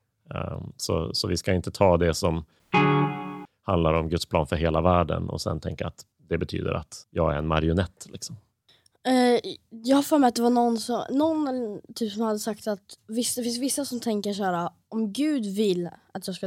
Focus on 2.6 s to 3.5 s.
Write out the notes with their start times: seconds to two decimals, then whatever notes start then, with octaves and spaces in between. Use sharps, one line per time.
2.74 D3 F#3 G#4